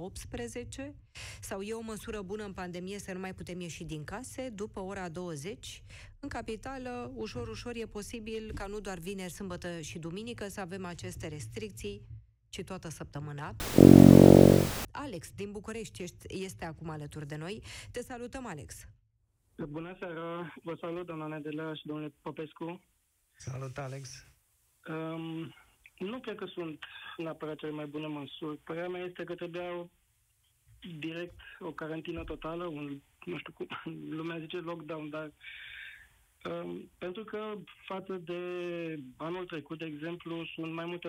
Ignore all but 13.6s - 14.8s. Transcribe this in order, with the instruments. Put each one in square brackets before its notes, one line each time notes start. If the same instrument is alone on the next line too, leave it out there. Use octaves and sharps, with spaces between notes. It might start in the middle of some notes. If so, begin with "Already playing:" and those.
[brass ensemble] F#1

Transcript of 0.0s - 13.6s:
18? Sau e o măsură bună în pandemie să nu mai putem ieși din case după ora 20? În capitală, ușor, ușor e posibil ca nu doar vineri, sâmbătă și duminică să avem aceste restricții, ci toată săptămâna.